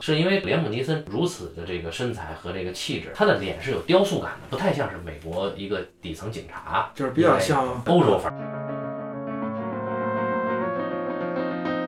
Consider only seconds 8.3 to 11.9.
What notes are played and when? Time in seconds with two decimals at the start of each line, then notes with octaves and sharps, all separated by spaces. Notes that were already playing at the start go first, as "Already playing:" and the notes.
Already playing: C#3 D#5
8.39 A3 C#4
8.53 C#3
8.67 A3 C#4
8.83 C#3
8.98 A3 C#4
9.13 C#3 C#5
9.27 A3 C#4
9.42 A2
9.57 F#3 A#3
9.72 A2 C5
9.87 F#3 A#3
10.02 A2
10.16 F#3 A#3
10.32 A2
10.46 F#3 A#3
10.61 F3 C#5
10.76 C4 D#4
10.90 F3 C#5
11.06 C4 D#4
11.21 F3
11.36 C4 D#4
11.51 F3
11.65 C4 D#4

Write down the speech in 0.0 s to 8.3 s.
是因为连姆尼森如此的这个身材和这个气质，他的脸是有雕塑感的，不太像是美国一个底层警察，就是比较像欧洲范儿。